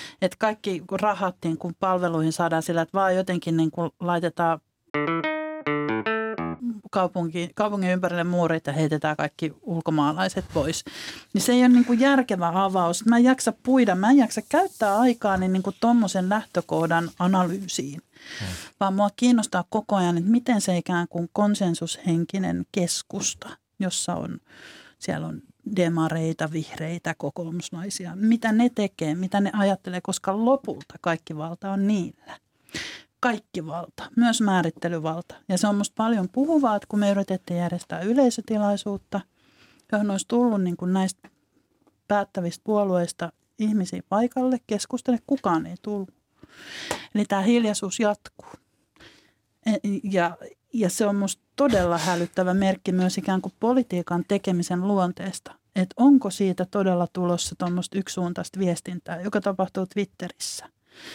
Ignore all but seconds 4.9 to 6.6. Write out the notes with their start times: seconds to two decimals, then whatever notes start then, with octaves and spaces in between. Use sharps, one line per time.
4.94 D3
5.07 E3
5.24 D#4
5.67 D3
5.89 A2
6.06 A3
6.38 E2